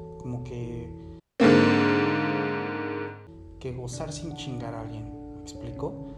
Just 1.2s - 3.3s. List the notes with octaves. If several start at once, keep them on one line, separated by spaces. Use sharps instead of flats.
G#2 D3 A#3 C4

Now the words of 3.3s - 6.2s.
que gozar sin chingar a alguien, ¿me explico?